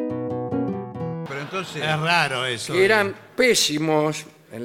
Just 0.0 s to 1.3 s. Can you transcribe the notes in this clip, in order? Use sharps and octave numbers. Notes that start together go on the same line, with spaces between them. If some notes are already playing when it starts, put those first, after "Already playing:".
Already playing: B3 D#4
B2
B2
B2 A#3 C#4
B2 G3
B2
E3